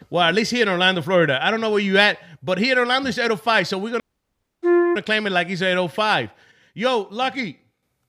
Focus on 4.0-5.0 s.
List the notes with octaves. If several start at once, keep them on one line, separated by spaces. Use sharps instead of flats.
F4